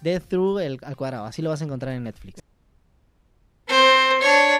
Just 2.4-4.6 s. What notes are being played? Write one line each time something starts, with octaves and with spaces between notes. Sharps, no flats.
C4 C5
D4 C#5